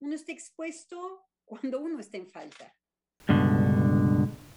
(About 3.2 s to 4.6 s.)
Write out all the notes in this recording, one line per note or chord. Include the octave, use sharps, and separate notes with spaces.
C#2 G2 B2 D3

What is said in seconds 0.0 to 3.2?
Uno está expuesto cuando uno está en falta.